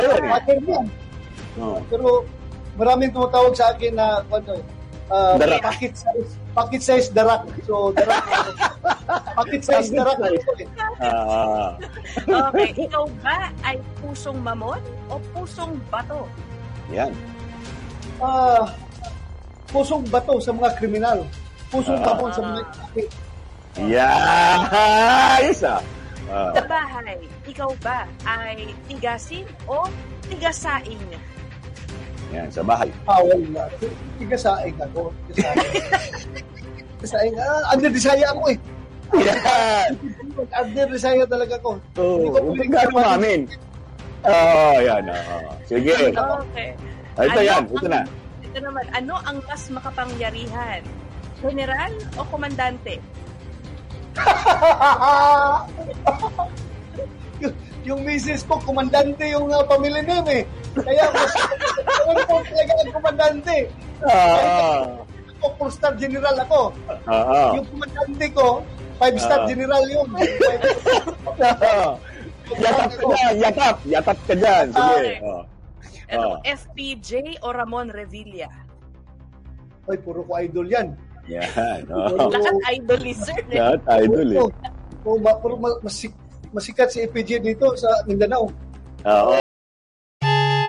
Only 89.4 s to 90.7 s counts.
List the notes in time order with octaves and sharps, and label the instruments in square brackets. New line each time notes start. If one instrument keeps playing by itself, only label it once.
[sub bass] C#3 [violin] G#4 A5